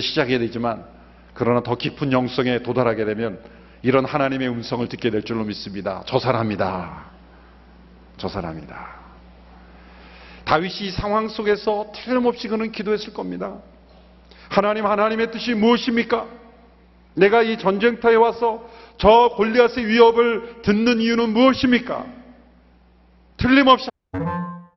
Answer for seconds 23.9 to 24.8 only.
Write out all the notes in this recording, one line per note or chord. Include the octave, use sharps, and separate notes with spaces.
F#2
E3
F3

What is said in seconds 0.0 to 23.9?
시작해야 되지만 그러나 더 깊은 영성에 도달하게 되면 이런 하나님의 음성을 듣게 될 줄로 믿습니다. 저 사람이다. 저 사람이다. 다윗이 이 상황 속에서 틀림없이 그는 기도했을 겁니다. 하나님, 하나님의 뜻이 무엇입니까? 내가 이 전쟁터에 와서 저 골리앗의 위협을 듣는 이유는 무엇입니까? 틀림없이